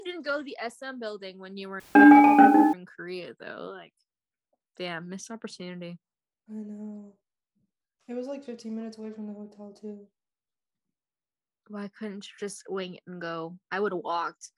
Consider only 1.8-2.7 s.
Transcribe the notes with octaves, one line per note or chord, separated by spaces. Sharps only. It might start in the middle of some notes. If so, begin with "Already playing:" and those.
D4
G#5
A5
C#4
D#4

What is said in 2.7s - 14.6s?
in Korea, though, like, damn, missed opportunity. I know. It was like 15 minutes away from the hotel too. Why couldn't you just wing it and go? I would have walked.